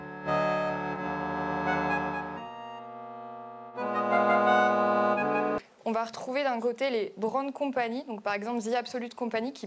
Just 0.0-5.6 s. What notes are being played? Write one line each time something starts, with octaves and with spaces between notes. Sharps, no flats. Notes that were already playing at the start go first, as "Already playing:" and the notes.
Already playing: D2 D3 F#3
D#5
D#2 D3 F#3
F#5
G#5
G#5
B2 A#3 A#5
A#2 G#3 B3 B4
D#5
F5
F5
F#5
D2 D3 G#3 B3 G#5
G#5